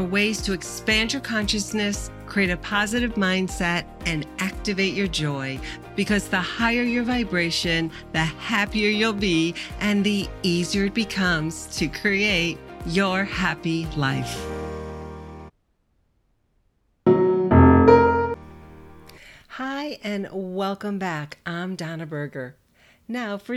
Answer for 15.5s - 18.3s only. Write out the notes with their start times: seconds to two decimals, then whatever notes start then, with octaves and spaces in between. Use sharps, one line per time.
17.06 F#3
17.51 F1
17.88 A#4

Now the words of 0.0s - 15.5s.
ways to expand your consciousness, create a positive mindset, and activate your joy. Because the higher your vibration, the happier you'll be, and the easier it becomes to create your happy life.